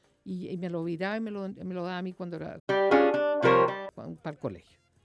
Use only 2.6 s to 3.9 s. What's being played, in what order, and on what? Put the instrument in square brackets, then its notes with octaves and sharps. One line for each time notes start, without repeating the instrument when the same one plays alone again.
[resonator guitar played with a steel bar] G3 G4
C#4 D4 F4 G#4 C#5
D4
C3 F3 G3 A#4 C5 C#5
G3